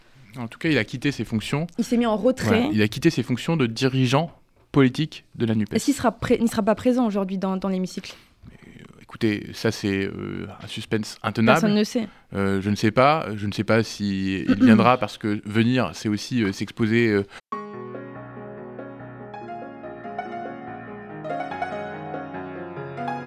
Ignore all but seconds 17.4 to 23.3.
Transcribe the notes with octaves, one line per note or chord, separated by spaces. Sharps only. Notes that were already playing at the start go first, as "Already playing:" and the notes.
G#3 C#6
B2
C#4
B1
G#3
B2
C#4
B1
G#3
G#5
A#2
F5
C#4
A#1 D#5
G#3 F5
F#5
A#2
F5
C#4
A#1
G#3
D#3
D#5
C#4 F5
F#5
F#2 G#5
F#5
G#3 D#5
D#3
C#4
F#2
F3
C#3
B3 F5
G#5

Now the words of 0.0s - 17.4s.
En tout cas, il a quitté ses fonctions. Il s'est mis en retrait. il a quitté ses fonctions de dirigeant politique de la NUPES. Est-ce qu'il ne sera, pas présent aujourd'hui dans l'hémicycle? Écoutez, ça c'est euh, un suspense intenable. Personne ne sait. Euh, je ne sais pas. Je ne sais pas s'il il viendra parce que venir, c'est aussi euh, s'exposer